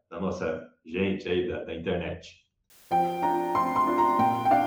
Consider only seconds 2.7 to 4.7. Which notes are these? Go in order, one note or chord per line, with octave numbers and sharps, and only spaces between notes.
F3 G5
D4 F4 A#5
F3 C6
C6
D4 F4
A#5
A#2 G5
G5
D4 F5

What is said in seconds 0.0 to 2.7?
da nossa gente aí da, da internet.